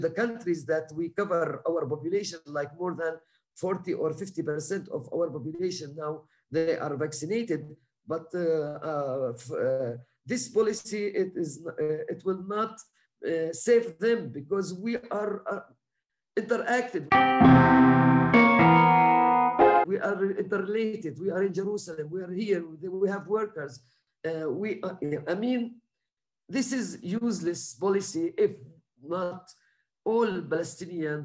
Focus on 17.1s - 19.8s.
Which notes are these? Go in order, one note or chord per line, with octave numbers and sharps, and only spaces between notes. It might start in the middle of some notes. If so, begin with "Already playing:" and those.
C4 G4
E2 C3
A#3 C#5
E3 B3 A#4 C5
F4 G#4 C5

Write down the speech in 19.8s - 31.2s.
we are interrelated, we are in Jerusalem, we are here, we have workers. Uh, we, uh, I mean, this is useless policy if not all Palestinian